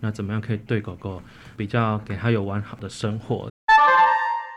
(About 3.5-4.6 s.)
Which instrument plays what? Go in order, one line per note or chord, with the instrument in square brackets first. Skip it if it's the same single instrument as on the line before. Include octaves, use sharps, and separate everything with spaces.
[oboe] A5
D5
C5
A5
A#5